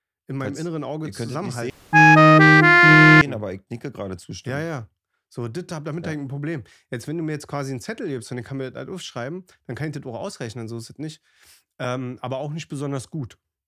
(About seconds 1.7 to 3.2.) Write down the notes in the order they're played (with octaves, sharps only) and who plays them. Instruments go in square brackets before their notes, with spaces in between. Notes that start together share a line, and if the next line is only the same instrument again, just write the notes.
[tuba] D#3 [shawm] G#5
[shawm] D#5
G4
F4
[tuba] D#3